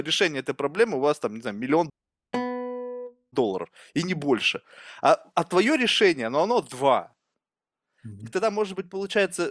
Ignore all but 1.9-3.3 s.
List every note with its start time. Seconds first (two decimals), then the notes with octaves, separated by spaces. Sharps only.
2.34 B3